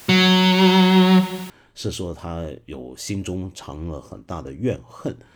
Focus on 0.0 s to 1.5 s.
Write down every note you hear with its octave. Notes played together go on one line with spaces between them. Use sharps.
F#3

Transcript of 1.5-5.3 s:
是说他有心中藏了很大的怨恨，